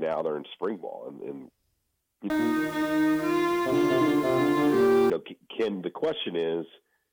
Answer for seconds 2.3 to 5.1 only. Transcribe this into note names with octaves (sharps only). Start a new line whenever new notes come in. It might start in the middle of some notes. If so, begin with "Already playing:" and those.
Already playing: D#4
A#2
D#3
D#4
D#3
F4
C3
D3 F4
D3
C3
D#3
D3
C3 F4
D3
D3
A#2 G4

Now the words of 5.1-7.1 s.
know, Ken. the question is